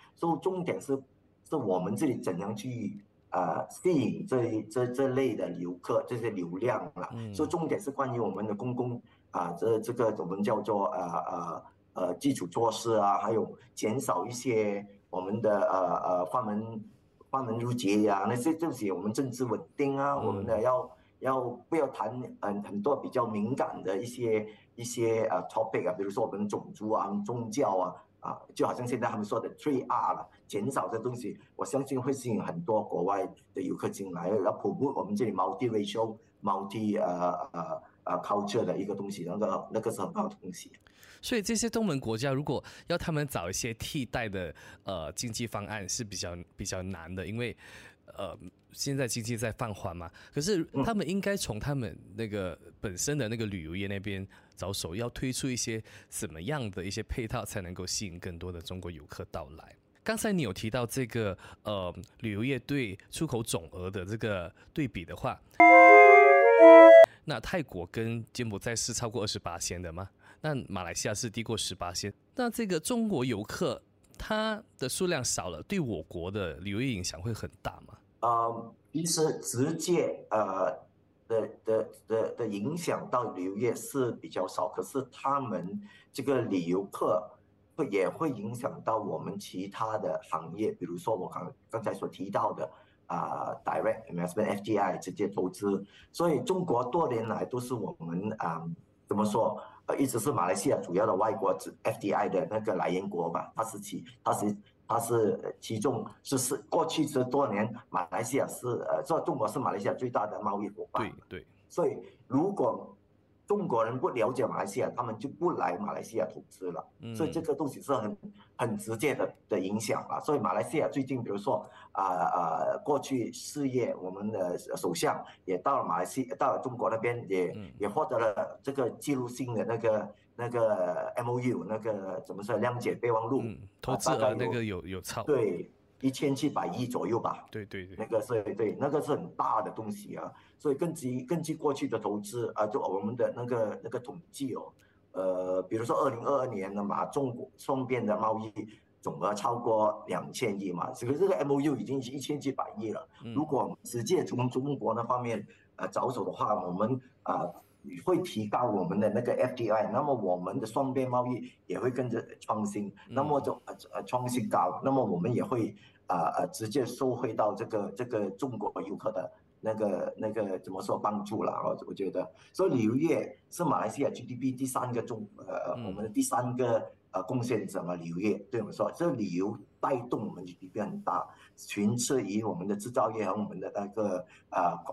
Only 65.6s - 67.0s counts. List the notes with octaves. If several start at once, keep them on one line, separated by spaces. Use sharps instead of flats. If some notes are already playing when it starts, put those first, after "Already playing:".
Already playing: E4 F5
C5
G#4
G4
C#5
A#4
E4 E5
C#5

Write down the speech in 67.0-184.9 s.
那泰国跟柬埔寨是超过二十八仙的吗？那马来西亚是低过十八仙。那这个中国游客他的数量少了，对我国的旅游业影响会很大吗？呃，其实直接呃的的的的影响到旅游业是比较少，可是他们这个旅游客。会也会影响到我们其他的行业，比如说我刚刚才所提到的 啊，direct investment FDI 直接投资，所以中国多年来都是我们啊 怎么说呃一直是马来西亚主要的外国 FDI 的那个来源国吧，它是其它是它是其中就是过去十多年马来西亚是呃说中国是马来西亚最大的贸易伙伴，对对，所以如果 中国人不了解马来西亚，他们就不来马来西亚投资了，所以这个东西是很很直接的的影响了。所以马来西亚最近，比如说啊啊，过去四月，我们的首相也到了马来西亚，到了中国那边，也也获得了这个记录性的那个那个 M O U 那个怎么说谅解备忘录，投资额那个有有超。对。一千七百亿左右吧，对对对，那个是对，那个是很大的东西啊，所以根据根据过去的投资啊，就我们的那个那个统计哦，呃，比如说二零二二年的嘛，中国双边的贸易 总额超过两千亿嘛，这个这个 M O U 已经是一千七百亿了，如果直接从中国那方面呃着手的话，我们啊。会提高我们的那个 FDI，那么我们的双边贸易也会跟着创新，那么就呃呃创新高，那么我们也会 啊呃直接收回到这个这个中国游客的 那个那个怎么说帮助了我我觉得，所以旅游业是马来西亚 GDP 第三个中呃我们的第三个呃贡献者嘛，旅游业对我们说，这旅游带动我们 GDP 很大，群次于我们的制造业和我们的那个啊